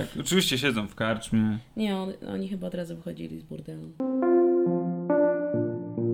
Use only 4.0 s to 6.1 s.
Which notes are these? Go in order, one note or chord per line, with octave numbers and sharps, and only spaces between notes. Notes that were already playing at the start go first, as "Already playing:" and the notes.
Already playing: C4
F4
F3
D4
A#2
A#2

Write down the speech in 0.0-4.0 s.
tak, oczywiście siedzą w karczmie. Nie, on, oni chyba od razu wychodzili z burdelu.